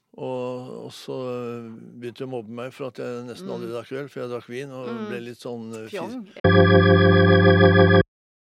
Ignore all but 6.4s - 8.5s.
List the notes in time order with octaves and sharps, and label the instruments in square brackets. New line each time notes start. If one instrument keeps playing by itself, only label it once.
[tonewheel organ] G2 F3 G4 G#6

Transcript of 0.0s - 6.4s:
Og, og så begynte de å mobbe meg for at jeg nesten aldri drakk øl, for jeg drakk vin og ble litt sånn fis,